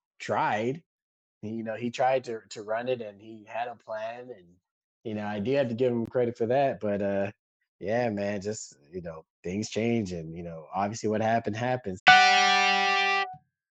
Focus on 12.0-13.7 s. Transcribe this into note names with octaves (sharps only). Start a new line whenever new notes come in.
G4 D5 F#5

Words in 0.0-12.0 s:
tried you know, he tried to to run it and he had a plan and you know, I do have to give him credit for that. But uh yeah, man, just you know, things change and you know, obviously what happened happened.